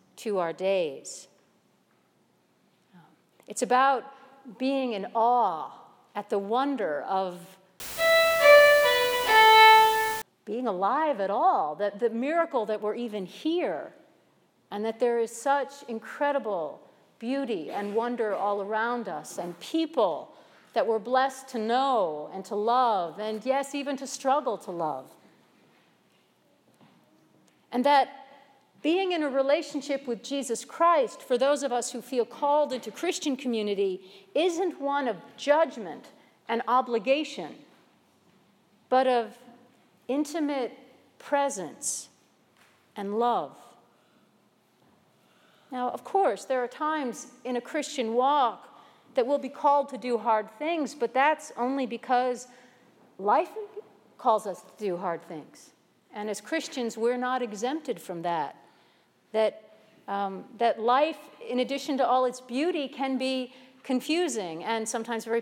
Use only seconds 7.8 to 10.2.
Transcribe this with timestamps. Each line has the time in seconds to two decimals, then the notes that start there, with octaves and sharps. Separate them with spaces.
7.98 E5
8.40 D5
8.84 B4
9.25 A4